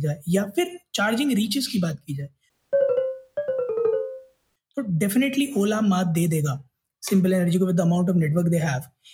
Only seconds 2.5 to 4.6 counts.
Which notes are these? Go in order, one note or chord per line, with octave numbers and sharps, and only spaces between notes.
C#5
C5
B4
C5
D5
C5
B4
A4
A#4
A4
C5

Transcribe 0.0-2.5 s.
जाए, या फिर चार्जिंग रीचेस की बात की जाए